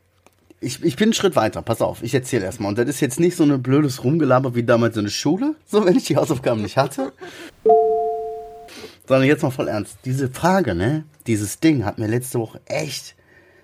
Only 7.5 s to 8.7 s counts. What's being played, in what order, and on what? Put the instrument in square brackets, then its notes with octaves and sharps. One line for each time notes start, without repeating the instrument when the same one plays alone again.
[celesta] A4 F5